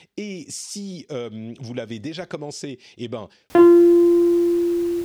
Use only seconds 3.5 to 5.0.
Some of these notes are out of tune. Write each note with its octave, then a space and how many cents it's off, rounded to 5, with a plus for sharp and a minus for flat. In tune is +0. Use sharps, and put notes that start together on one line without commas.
F4 -20